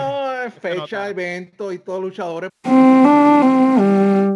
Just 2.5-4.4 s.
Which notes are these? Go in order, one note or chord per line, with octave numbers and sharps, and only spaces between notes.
C4
D4
C4
G3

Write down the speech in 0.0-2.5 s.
No, fecha, evento y todos luchadores,